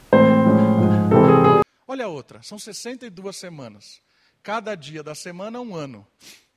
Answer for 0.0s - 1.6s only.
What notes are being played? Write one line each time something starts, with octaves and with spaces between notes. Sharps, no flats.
A2 E3 G#3 C4 C5
A2 F3 G#3 C#4
G#2 F3 G#3
C3 E3 G#3 C4 A4
G#4
B2 G3 G#4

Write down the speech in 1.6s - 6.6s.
Olha a outra, são 62 semanas. Cada dia da semana, um ano.